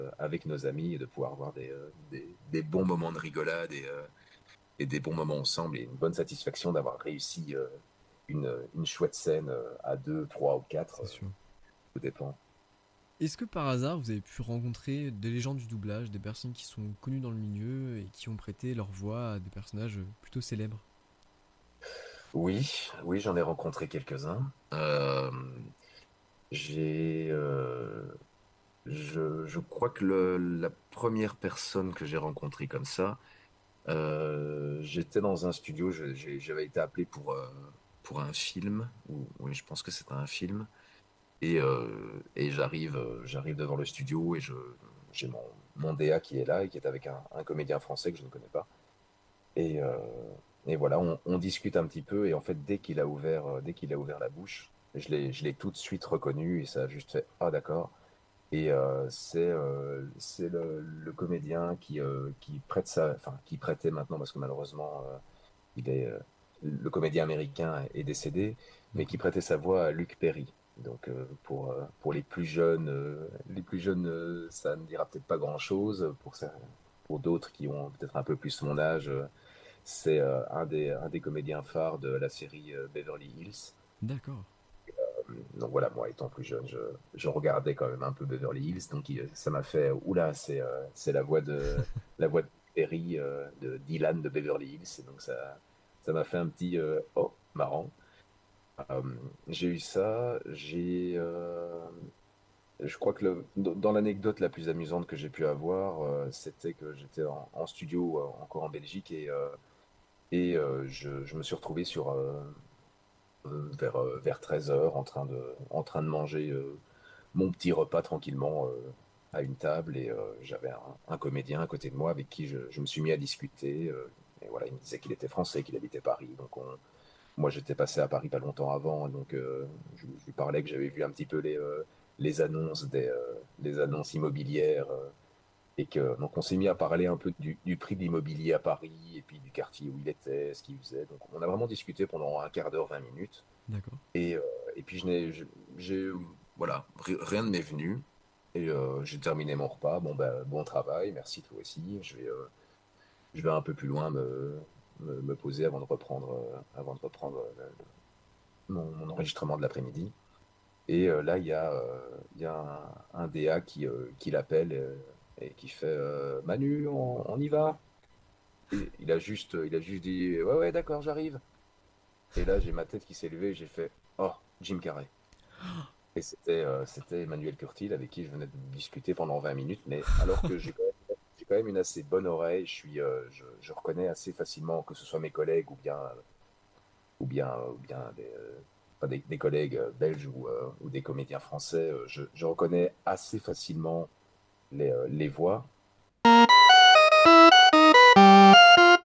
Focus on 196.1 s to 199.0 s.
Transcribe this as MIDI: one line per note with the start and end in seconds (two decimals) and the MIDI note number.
196.25 196.45 58
196.49 196.69 83
196.69 196.94 78
196.95 197.08 75
197.12 197.25 75
197.26 197.49 64
197.52 197.69 78
197.73 197.92 63
197.94 198.13 71
198.16 198.53 55
198.53 198.75 77
198.77 198.95 65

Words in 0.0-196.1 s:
avec nos amis et de pouvoir avoir des, des, des bons moments de rigolade et, et des bons moments ensemble et une bonne satisfaction d'avoir réussi une, une chouette scène à deux, trois ou quatre. Tout dépend. Est-ce que par hasard vous avez pu rencontrer des légendes du doublage, des personnes qui sont connues dans le milieu et qui ont prêté leur voix à des personnages plutôt célèbres? Oui, oui, j'en ai rencontré quelques-uns. Euh, j'ai, euh, je, je, crois que le, la première personne que j'ai rencontrée comme ça, euh, j'étais dans un studio, j'avais été appelé pour euh, pour un film, ou oui, je pense que c'était un film. Et, euh, et j'arrive, euh, j'arrive devant le studio et je, j'ai mon, mon DA qui est là et qui est avec un, un comédien français que je ne connais pas. Et, euh, et voilà, on, discute un petit peu et en fait, dès qu'il a ouvert, dès qu'il a ouvert la bouche, je l'ai, je l'ai tout de suite reconnu et ça a juste fait ah d'accord. Et c'est c'est le, le, comédien qui qui prête ça, enfin qui prêtait maintenant parce que malheureusement il est le comédien américain est décédé, mais qui prêtait sa voix à Luc Perry. Donc euh, pour euh, pour les plus jeunes, euh, les plus jeunes, ça ne dira peut-être pas grand-chose. Pour ça, pour d'autres qui ont peut-être un peu plus mon âge, c'est un des un des comédiens phares de la série Beverly Hills. D'accord. donc voilà, moi étant plus jeune, je, je regardais quand même un peu Beverly Hills, donc ça m'a fait oula, c'est c'est la voix de la voix de Perry, de Dylan de Beverly Hills, et donc ça ça m'a fait un petit euh, oh marrant. Euh, j'ai eu ça, j'ai euh, je crois que dans l'anecdote la plus amusante que j'ai pu avoir, c'était que j'étais en, studio encore en Belgique et et je, me suis retrouvé sur vers vers 13 heures en train de en train de manger mon petit repas tranquillement à une table et j'avais un, comédien à côté de moi avec qui je, je me suis mis à discuter. Et voilà, il me disait qu'il était français, qu'il habitait Paris. Donc on, moi j'étais passé à Paris pas longtemps avant, donc euh, je, je lui parlais que j'avais vu un petit peu les euh, les annonces des euh, les annonces immobilières et que donc on s'est mis à parler un peu du, du prix de l'immobilier à Paris et puis du quartier où il était, ce qu'il faisait. Donc on a vraiment discuté pendant un quart d'heure, 20 minutes. D'accord. Et, et puis je n'ai, j'ai, voilà, ri- rien ne m'est venu. Et j'ai terminé mon repas. Bon ben, bon travail, merci toi aussi. Je vais, je vais un peu plus loin me, me, me poser avant de reprendre, euh, avant de reprendre euh, mon, mon enregistrement de l'après-midi. Et euh, là, il y a, y a un, un DA qui, qui l'appelle et qui fait euh, Manu, on, on y va. Et il a juste, il a juste dit ouais ouais d'accord, j'arrive. Et là, j'ai ma tête qui s'est levée j'ai fait Oh, Jim Carrey. Et c'était euh, Emmanuel Curtil avec qui je venais de discuter pendant 20 minutes, mais alors que j'ai quand même, une assez bonne oreille, je suis, euh, je, je reconnais assez facilement que ce soit mes collègues ou bien, euh, ou bien, ou bien des, euh, pas des, des collègues euh, belges ou, euh, ou des comédiens français, euh, je, je reconnais assez facilement les, euh, les voix.